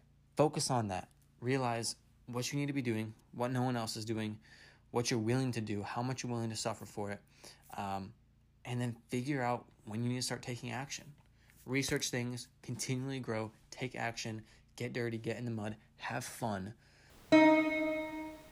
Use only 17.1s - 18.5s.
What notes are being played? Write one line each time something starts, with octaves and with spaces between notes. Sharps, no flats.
D#4